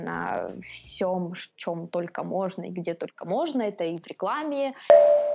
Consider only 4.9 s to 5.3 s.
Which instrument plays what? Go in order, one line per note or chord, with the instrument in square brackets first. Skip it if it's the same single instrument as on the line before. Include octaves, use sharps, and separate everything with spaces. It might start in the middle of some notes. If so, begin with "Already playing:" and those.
Already playing: [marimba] D5 E5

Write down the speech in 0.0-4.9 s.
на всем, чем только можно и где только можно. Это и в рекламе,